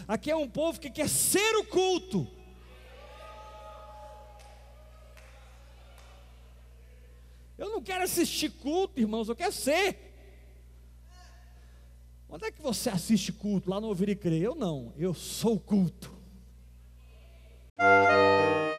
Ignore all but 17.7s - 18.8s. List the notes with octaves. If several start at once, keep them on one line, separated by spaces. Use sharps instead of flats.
G2 F5
F5
G2 D#5
D#3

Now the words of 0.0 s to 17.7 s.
Aqui é um povo que quer ser o culto. Eu não quero assistir culto, irmãos, eu quero ser. Onde é que você assiste culto? Lá no Ouvir e Crer? Eu não, eu sou culto.